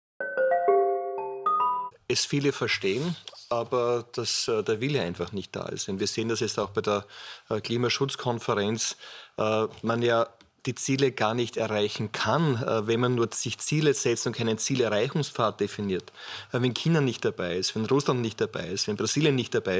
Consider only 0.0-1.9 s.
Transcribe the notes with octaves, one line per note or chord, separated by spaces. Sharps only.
C#5
C5
F5
G4
A5
D#6
B5